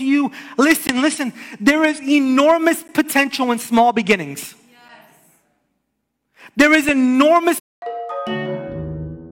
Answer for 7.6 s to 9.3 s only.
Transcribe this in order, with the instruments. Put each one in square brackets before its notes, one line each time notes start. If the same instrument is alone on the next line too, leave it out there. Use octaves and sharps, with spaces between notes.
[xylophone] A#4 F5
C#5 A5 D#6
[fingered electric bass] D3 A3 [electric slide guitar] F#4 [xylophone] F#7
[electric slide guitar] E2 [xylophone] C#5
[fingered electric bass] G#1 D#2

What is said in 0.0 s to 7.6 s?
you, listen, listen, there is enormous potential in small beginnings. There is enormous